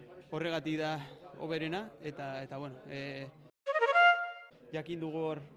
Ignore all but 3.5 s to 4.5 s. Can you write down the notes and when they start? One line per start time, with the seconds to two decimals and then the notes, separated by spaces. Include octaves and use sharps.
3.67 C#5
3.74 D#5
3.80 A#4
3.87 C#5
3.94 F5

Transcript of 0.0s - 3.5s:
horregatik da oberena, eta, eta bueno, e,